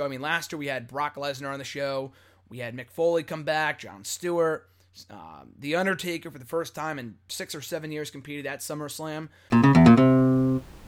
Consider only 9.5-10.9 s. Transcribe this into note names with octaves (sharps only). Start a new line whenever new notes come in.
A#2
C#3
E2
A#2
C3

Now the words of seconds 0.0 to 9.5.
I mean, last year we had Brock Lesnar on the show, we had Mick Foley come back, Jon Stewart, um, The Undertaker for the first time in six or seven years competed at SummerSlam.